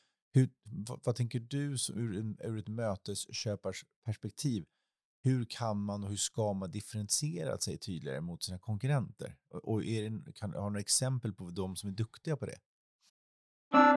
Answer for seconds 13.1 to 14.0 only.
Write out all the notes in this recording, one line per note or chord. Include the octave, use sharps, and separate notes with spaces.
C4 D4 D5 E6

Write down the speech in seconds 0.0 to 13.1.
Hur, vad, vad, tänker du ur, ur ett mötesköparsperspektiv? Hur kan man och hur ska man differentiera sig tydligare mot sina konkurrenter? Och är det, kan, har du några exempel på de som är duktiga på det?